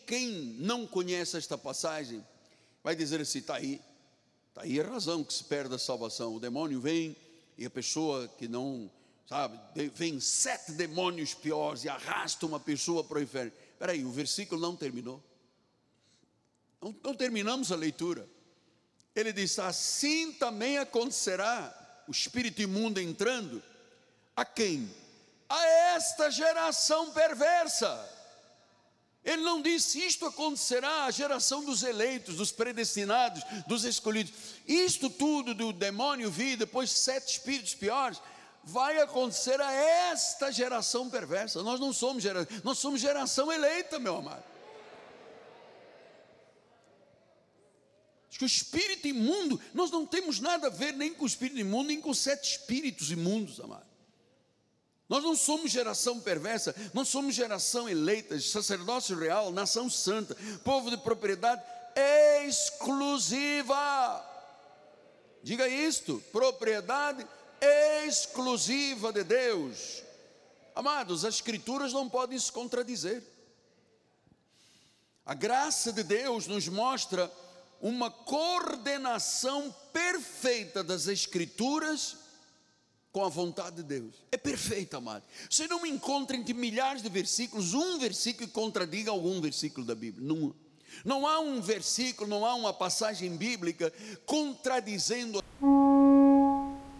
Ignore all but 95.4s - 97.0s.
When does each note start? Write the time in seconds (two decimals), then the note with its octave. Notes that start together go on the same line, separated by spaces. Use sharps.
95.61 C#4